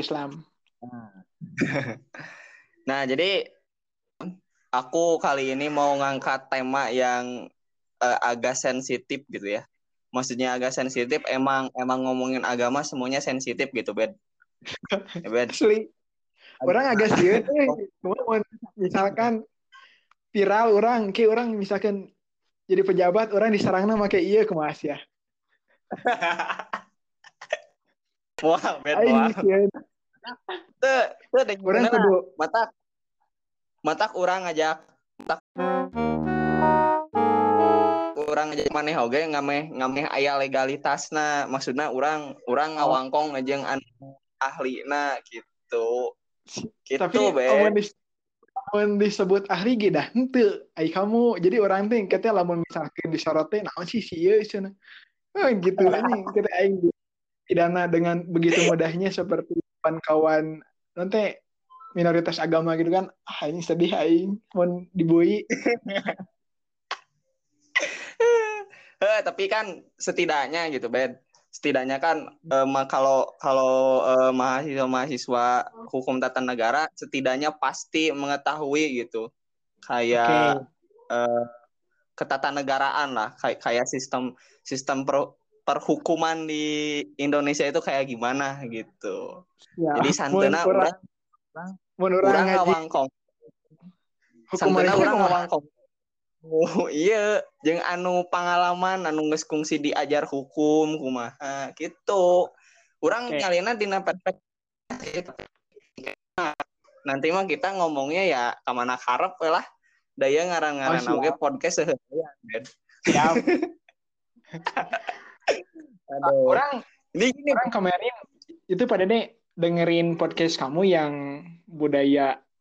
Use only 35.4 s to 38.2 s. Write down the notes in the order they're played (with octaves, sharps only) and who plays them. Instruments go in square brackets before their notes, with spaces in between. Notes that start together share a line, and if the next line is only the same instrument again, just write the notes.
[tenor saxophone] F#3 [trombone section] C4
[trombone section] D#2 [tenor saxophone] A#3
[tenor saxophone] F#4
[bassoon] D#4
[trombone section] G#2 A4 [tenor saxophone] A#3 [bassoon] G#4
[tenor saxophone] E4